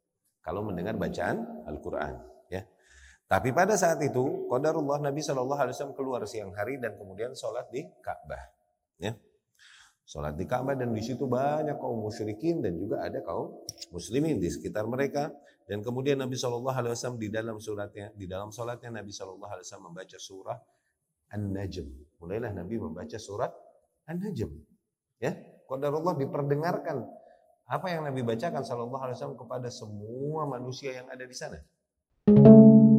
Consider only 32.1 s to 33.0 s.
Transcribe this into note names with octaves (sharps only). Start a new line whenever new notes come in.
G#3
C#3
A3